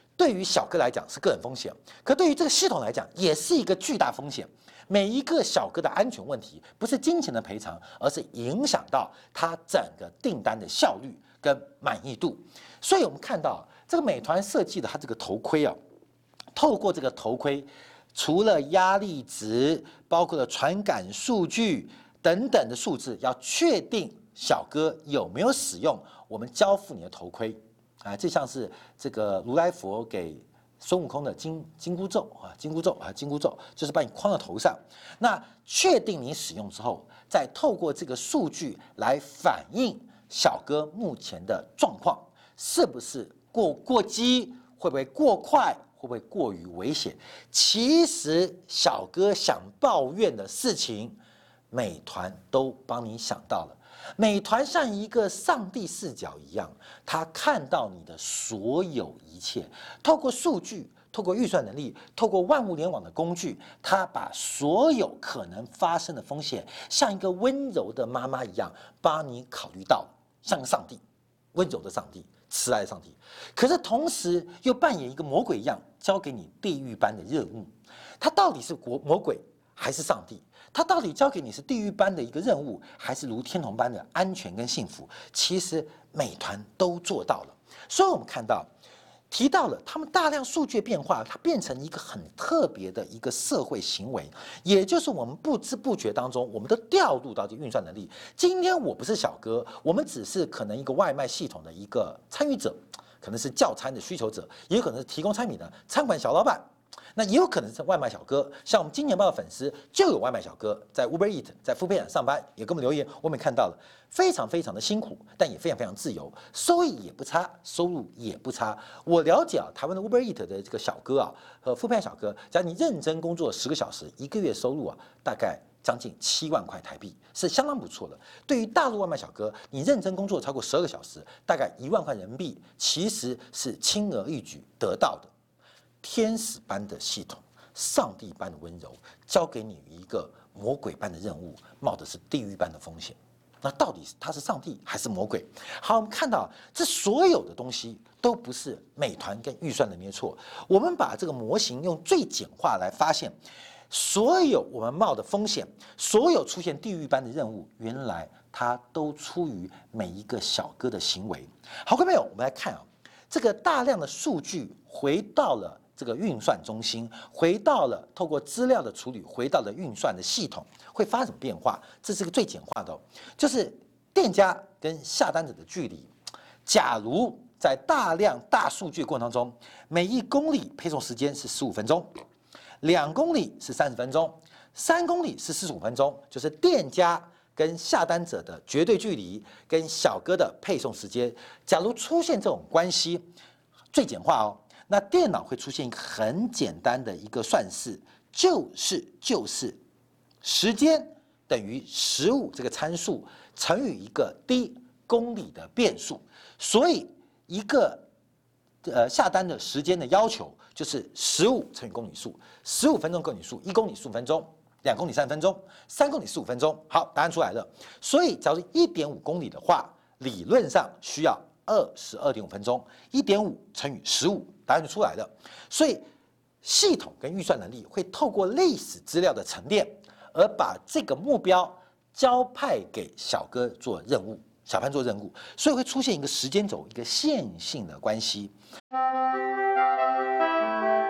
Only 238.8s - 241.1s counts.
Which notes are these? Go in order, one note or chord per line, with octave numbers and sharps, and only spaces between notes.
C4
C4
G4
G4
C4 F5
C4 E5
G4
E4 E5
A3
G4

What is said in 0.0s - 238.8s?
对于小哥来讲是个人风险，可对于这个系统来讲也是一个巨大风险。每一个小哥的安全问题，不是金钱的赔偿，而是影响到他整个订单的效率跟满意度。所以我们看到这个美团设计的它这个头盔啊，透过这个头盔，除了压力值，包括了传感数据。等等的数字，要确定小哥有没有使用我们交付你的头盔啊，就像是这个如来佛给孙悟空的金金箍咒啊，金箍咒啊，金箍咒就是把你框到头上。那确定你使用之后，再透过这个数据来反映小哥目前的状况，是不是过过激，会不会过快，会不会过于危险？其实小哥想抱怨的事情。美团都帮你想到了，美团像一个上帝视角一样，他看到你的所有一切，透过数据，透过预算能力，透过万物联网的工具，他把所有可能发生的风险，像一个温柔的妈妈一样帮你考虑到，像个上帝，温柔的上帝，慈爱的上帝。可是同时又扮演一个魔鬼一样，交给你地狱般的任务。他到底是国魔鬼？还是上帝，他到底交给你是地狱般的一个任务，还是如天堂般的安全跟幸福？其实美团都做到了。所以我们看到提到了他们大量数据变化，它变成一个很特别的一个社会行为，也就是我们不知不觉当中，我们都调入到这运算能力。今天我不是小哥，我们只是可能一个外卖系统的一个参与者，可能是叫餐的需求者，也可能是提供餐品的餐馆小老板。那也有可能是外卖小哥，像我们金钱豹的粉丝就有外卖小哥在 Uber Eat 在付费网上班，也给我们留言，我们也看到了，非常非常的辛苦，但也非常非常自由，收益也不差，收入也不差。我了解啊，台湾的 Uber Eat 的这个小哥啊和付费小哥，只要你认真工作十个小时，一个月收入啊大概将近七万块台币，是相当不错的。对于大陆外卖小哥，你认真工作超过十二个小时，大概一万块人民币，其实是轻而易举得到的。天使般的系统，上帝般的温柔，交给你一个魔鬼般的任务，冒的是地狱般的风险。那到底是他是上帝还是魔鬼？好，我们看到这所有的东西都不是美团跟预算的捏错。我们把这个模型用最简化来发现，所有我们冒的风险，所有出现地狱般的任务，原来它都出于每一个小哥的行为。好，各位朋友，我们来看啊，这个大量的数据回到了。这个运算中心回到了透过资料的处理，回到了运算的系统，会发生变化？这是个最简化的，就是店家跟下单者的距离。假如在大量大数据过程当中，每一公里配送时间是十五分钟，两公里是三十分钟，三公里是四十五分钟，就是店家跟下单者的绝对距离跟小哥的配送时间。假如出现这种关系，最简化哦。那电脑会出现一个很简单的一个算式，就是就是时间等于十五这个参数 乘以一个 d 公里的变数，所以一个呃下单的时间的要求就是十五乘以公里数，十五分钟公里数，一公里十五分钟，两公里三分钟，三公里十五分钟。好，答案出来了。所以假如一点五公里的话，理论上需要。二十二点五分钟，一点五乘以十五，答案就出来了。所以系统跟预算能力会透过历史资料的沉淀，而把这个目标交派给小哥做任务，小潘做任务，所以会出现一个时间轴，一个线性的关系。